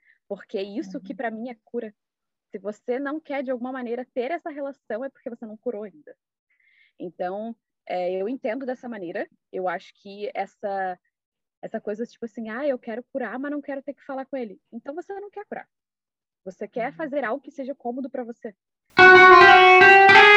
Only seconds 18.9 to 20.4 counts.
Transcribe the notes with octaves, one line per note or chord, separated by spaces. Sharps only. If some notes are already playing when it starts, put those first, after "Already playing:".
F#4
F#4
F4
G4
F#4
G4
G4
G#4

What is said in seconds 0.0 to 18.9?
Porque é isso que, uhum. para mim, é cura. Se você não quer, de alguma maneira, ter essa relação, é porque você não curou ainda. Então, é, eu entendo dessa maneira. Eu acho que essa essa coisa tipo assim, ah, eu quero curar, mas não quero ter que falar com ele. Então você não quer curar. Você quer uhum. fazer algo que seja cômodo para você.